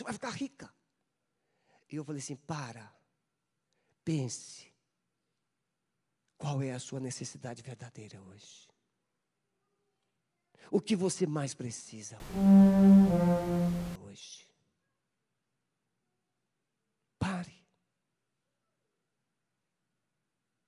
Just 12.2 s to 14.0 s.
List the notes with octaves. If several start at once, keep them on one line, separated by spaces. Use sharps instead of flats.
G3
F3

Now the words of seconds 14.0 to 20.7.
hoje? Pare.